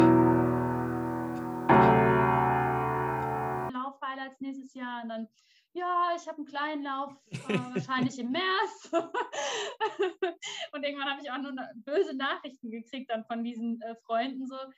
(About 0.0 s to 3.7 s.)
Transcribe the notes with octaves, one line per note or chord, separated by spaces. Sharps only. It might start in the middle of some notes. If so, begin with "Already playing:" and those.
Already playing: E2 B2 F#3 B3 E4
D2 C3 F#3 A3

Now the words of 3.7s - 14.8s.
Laufhighlights nächstes Jahr? Und dann, ja, ich habe einen kleinen Lauf, äh, wahrscheinlich im März. und irgendwann habe ich auch nur böse Nachrichten gekriegt dann von diesen äh, Freunden so,